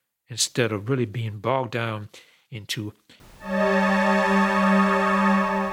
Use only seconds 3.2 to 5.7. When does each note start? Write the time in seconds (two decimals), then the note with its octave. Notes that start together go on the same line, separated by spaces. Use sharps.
3.39 G3 C#5 D#5 A5